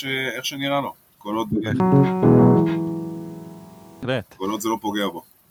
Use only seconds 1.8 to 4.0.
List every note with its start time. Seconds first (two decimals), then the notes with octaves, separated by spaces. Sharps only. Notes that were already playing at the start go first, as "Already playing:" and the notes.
Already playing: F#3
1.92 C#3
2.23 B2 E3 G#3
2.39 F#3
2.54 E3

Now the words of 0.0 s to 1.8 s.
איך שנראה לו, כל עוד,